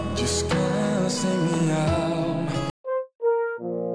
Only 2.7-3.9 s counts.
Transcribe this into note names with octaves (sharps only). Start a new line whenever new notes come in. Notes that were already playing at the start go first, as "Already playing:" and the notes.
C5
A#4
A#2 F3